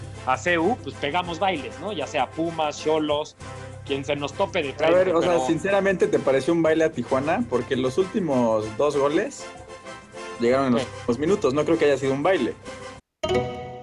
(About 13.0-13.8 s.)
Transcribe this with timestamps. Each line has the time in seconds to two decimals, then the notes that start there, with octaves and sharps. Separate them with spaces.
13.24 D#4
13.29 F#4
13.35 B3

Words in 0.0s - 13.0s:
a CEU, pues pegamos bailes, ¿no? Ya sea Pumas, Cholos, quien se nos tope de A frente. ver, o sea, sinceramente, ¿te pareció un baile a Tijuana? Porque los últimos dos goles llegaron en los últimos minutos. No creo que haya sido un baile.